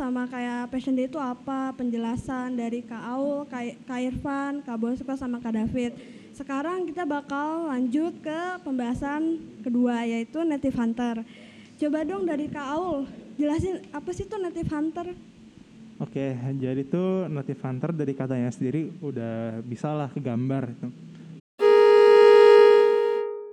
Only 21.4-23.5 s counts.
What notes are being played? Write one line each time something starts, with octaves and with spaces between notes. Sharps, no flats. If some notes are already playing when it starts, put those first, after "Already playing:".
G#4 A#4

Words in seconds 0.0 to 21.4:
sama kayak passion day itu apa, penjelasan dari Kak Aul, Kak, Irfan, Kak Bosko sama Kak David. Sekarang kita bakal lanjut ke pembahasan kedua yaitu native hunter. Coba dong dari Kak Aul, jelasin apa sih tuh native hunter? Oke, jadi tuh native hunter dari katanya sendiri udah bisa lah kegambar itu.